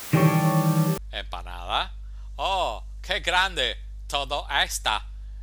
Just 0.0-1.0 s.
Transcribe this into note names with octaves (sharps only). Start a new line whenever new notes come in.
D#3 E3 G3 G4 A4 C#5